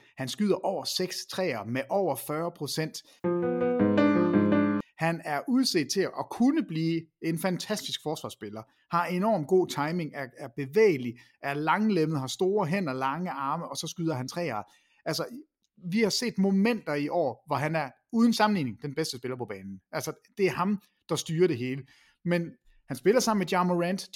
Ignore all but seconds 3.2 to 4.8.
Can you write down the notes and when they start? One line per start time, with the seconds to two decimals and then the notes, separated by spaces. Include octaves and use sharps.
3.24 F3
3.42 B3
3.61 B3
3.80 G#2
3.98 D4
4.15 F3
4.34 G#2
4.52 D4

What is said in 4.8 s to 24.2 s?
Han er udset til at kunne blive en fantastisk forsvarsspiller. Har enorm god timing, er, er bevægelig, er langlemmet, har store hænder, lange arme, og så skyder han træer. Altså, vi har set momenter i år, hvor han er uden sammenligning den bedste spiller på banen. Altså, det er ham, der styrer det hele. Men han spiller sammen med Jamorant.